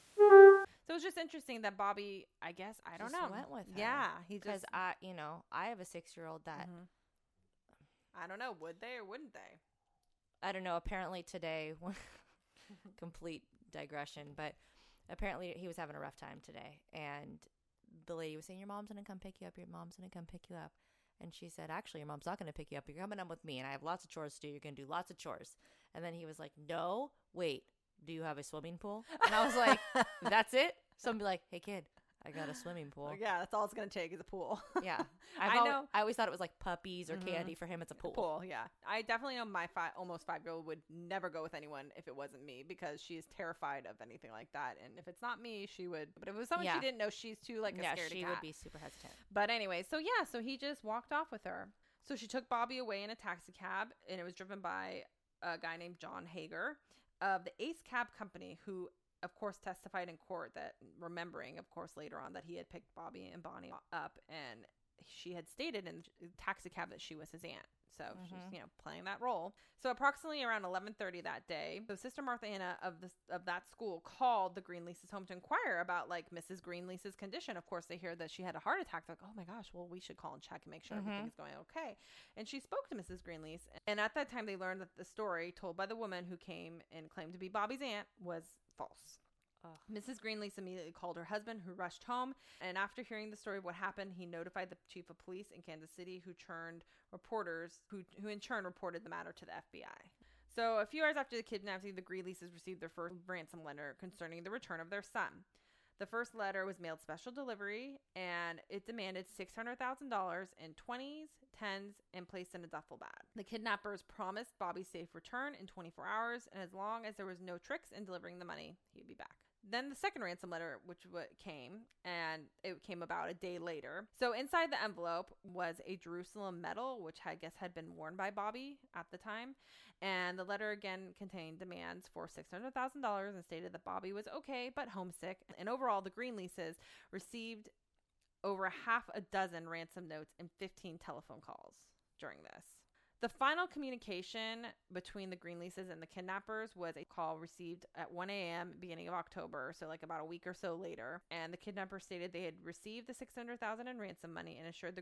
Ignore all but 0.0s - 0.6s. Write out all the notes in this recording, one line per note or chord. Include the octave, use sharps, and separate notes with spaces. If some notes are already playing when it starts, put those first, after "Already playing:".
G#4
G4